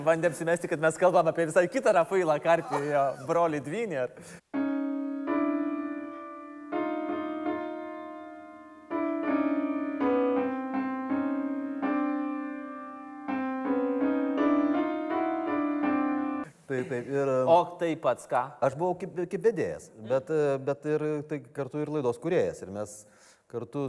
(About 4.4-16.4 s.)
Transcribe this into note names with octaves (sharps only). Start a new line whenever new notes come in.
C#4 D#4
D4 E4
D#4 F4
D#4 F4
D#4 F4
D4 E4
D4
C#4 D#4
B3 C#4
C4
C4
C#4 D#4
C4 D4
C4
B3 C#4
C#4 D#4
D4 E4
D#4 F4
E4 F#4
D4 E4
C4 D4